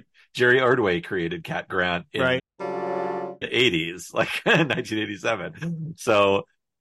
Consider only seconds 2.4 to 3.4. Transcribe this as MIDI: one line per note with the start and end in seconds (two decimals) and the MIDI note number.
2.60 3.31 49
2.60 3.31 54
2.60 3.31 55
2.60 3.31 62
2.60 3.31 65
2.60 3.31 69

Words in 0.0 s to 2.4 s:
but Jerry Ordway created Cat Grant in Right.